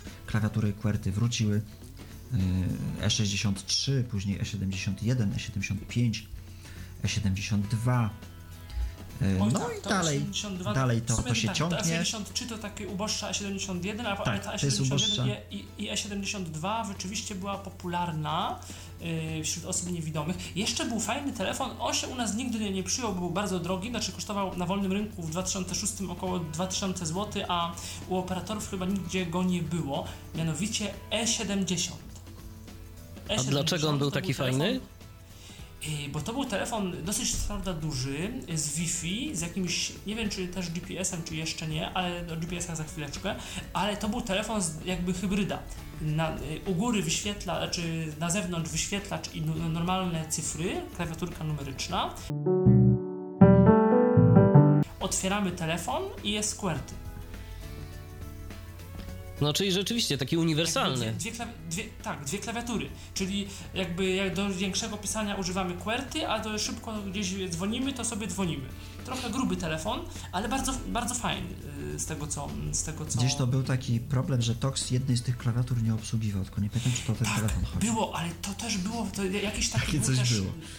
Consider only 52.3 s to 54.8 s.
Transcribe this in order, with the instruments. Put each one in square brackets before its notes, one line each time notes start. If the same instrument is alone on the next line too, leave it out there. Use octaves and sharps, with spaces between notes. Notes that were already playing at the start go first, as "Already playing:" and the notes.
Already playing: [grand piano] D3
F#3
[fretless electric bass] C#2 B2 G3 D4
[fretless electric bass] E2 B2 F#3 [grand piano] G3
[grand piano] A3
B3
[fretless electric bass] B1 A2 E3 B3
[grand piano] G3
D3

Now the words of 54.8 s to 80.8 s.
otwieramy telefon i jest QWERTY. No, czyli rzeczywiście taki uniwersalny. Jakby Dwie, dwie, klawi- dwie, tak, dwie klawiatury, czyli jakby jak do większego pisania używamy QWERTY, a do szybko gdzieś dzwonimy, to sobie dzwonimy. Trochę gruby telefon, ale bardzo, bardzo fajny y, z tego co... Z tego, co... Gdzieś to był taki problem, że TOX jednej z tych klawiatur nie obsługiwał, tylko nie pamiętam, czy to ten tak, telefon chodzi. było, ale to też było, to jakiś taki Takie był coś też, było.